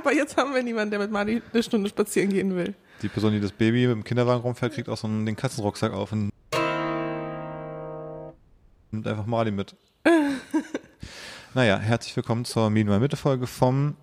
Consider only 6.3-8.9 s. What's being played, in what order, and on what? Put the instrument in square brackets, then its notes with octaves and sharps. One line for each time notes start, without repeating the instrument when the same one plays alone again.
[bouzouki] D#3 A#3 C4 E4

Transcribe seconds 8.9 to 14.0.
nimmt einfach Marley mit. naja, herzlich willkommen zur Meanwhile Mitte Folge vom